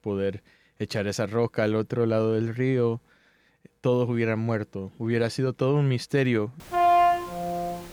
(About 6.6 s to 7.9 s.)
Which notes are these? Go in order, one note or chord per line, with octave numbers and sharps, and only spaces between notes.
F4
F3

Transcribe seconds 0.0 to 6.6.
poder echar esa roca al otro lado del río, todos hubieran muerto. Hubiera sido todo un misterio,